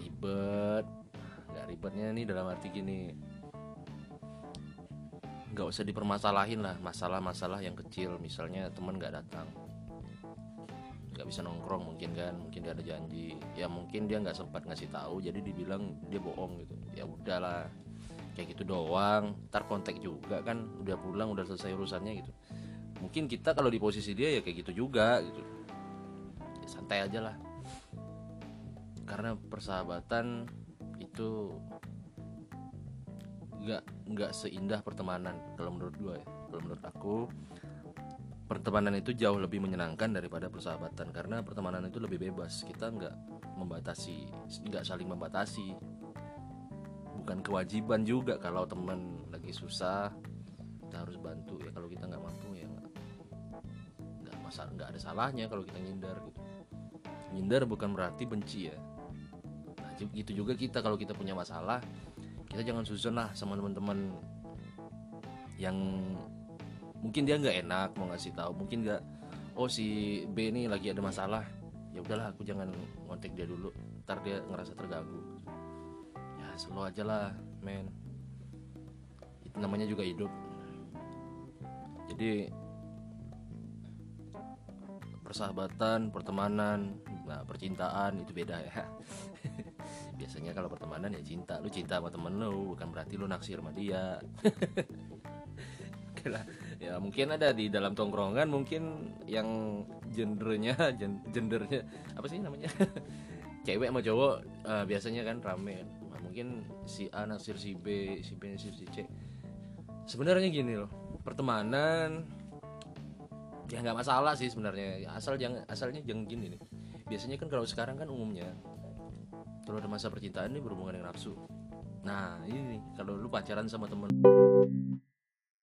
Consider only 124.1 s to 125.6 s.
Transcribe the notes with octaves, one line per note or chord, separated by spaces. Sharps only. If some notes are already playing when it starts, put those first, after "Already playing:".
Already playing: C3 G3 C4
G4 B4